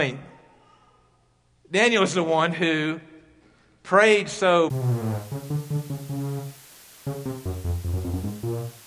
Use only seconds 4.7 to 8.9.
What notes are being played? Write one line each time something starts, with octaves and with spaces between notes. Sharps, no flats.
C3
B2
A#2
A2
G#2
C#3
D3
D3
C#3
C#3
C#3
C3
F#2
F2
F2
F#2
F2
F#2
G#2
A#2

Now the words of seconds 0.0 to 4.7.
mean, Daniel is the one who prayed so